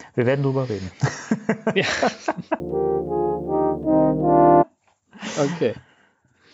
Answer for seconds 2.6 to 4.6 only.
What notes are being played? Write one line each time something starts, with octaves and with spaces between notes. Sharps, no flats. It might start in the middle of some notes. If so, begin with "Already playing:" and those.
Already playing: D#2 D3 F3
G4 A#4
F4 G#4
D#4 G4
C2 C3 D#3 C4 D#4
D4 F4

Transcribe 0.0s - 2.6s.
Wir werden drüber reden. ja.